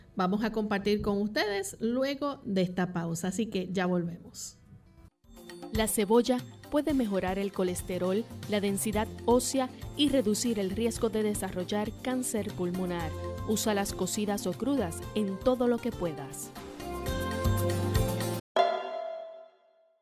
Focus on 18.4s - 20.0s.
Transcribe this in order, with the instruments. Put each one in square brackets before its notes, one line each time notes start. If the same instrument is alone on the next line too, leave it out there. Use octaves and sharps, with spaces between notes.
[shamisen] E5 F5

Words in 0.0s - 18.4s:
vamos a compartir con ustedes luego de esta pausa, así que ya volvemos. La cebolla puede mejorar el colesterol, la densidad ósea y reducir el riesgo de desarrollar cáncer pulmonar. Usa las cocidas o crudas en todo lo que puedas.